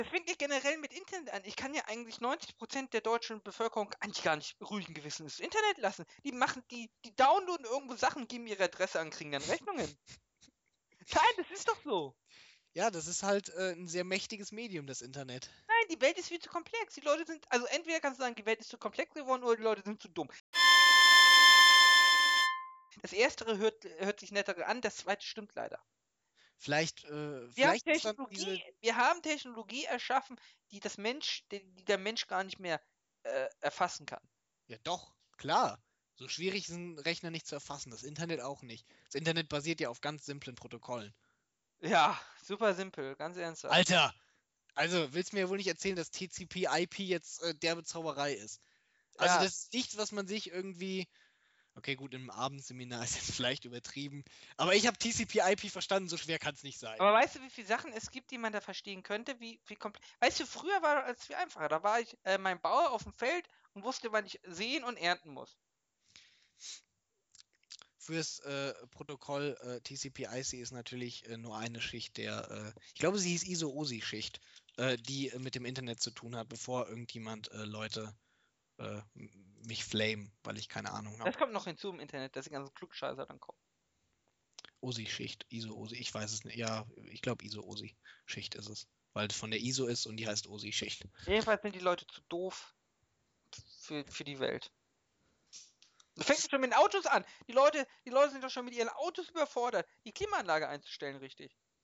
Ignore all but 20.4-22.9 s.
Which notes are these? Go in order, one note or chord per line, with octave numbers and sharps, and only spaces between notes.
C6 A6